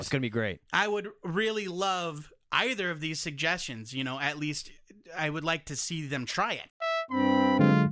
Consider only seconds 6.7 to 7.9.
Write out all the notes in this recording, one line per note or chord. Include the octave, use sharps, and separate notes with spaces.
E5
G2 C4 B5
D3 F#3 G#3 F4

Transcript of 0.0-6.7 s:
it's gonna be great. I would really love either of these suggestions. You know, at least I would like to see them try it.